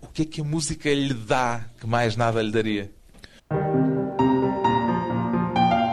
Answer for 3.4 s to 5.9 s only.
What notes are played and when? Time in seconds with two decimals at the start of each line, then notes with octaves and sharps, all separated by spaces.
3.51 D#3 G3
3.74 C3
3.96 G3
4.19 C3 A#5
4.42 G3
4.64 A#2 A#5
4.88 F3
5.10 A#2
5.33 F3
5.56 A#2 G5
5.71 F5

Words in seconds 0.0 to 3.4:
O que é que a música lhe dá que mais nada lhe daria?